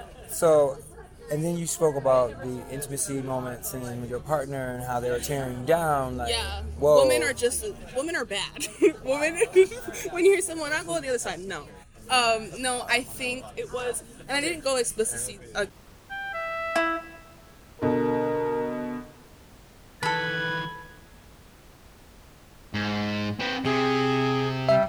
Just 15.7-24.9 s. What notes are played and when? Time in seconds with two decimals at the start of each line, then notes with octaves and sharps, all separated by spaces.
16.10 G5
16.34 E5
16.76 E4
17.82 B2 D3 A#4
20.03 D#3 E3 A4 B4 B5 G#6
22.74 G#2
23.40 C4 B4
23.65 C3 G#4
24.69 G3 E5